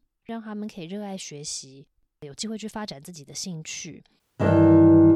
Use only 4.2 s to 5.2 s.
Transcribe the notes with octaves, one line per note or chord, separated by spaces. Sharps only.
G2 D#3 E3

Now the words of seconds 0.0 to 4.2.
让他们可以热爱学习。有机会去发展自己的兴趣，